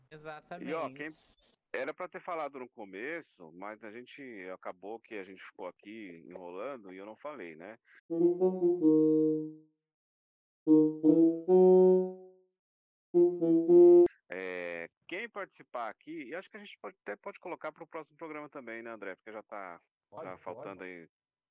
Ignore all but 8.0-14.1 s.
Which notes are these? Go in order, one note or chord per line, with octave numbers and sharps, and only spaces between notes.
E3
F3
F#3
F3
D#3
D#3
D#3
E3
F#3
F3
E3
F3